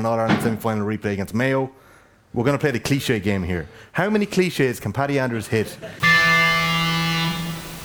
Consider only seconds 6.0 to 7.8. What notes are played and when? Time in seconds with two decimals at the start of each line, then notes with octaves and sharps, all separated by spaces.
6.03 E3 D6 A6 C7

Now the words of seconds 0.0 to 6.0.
All Ireland semi final replay against Mayo. We're going to play the cliche game here. How many cliches can Paddy Andrews hit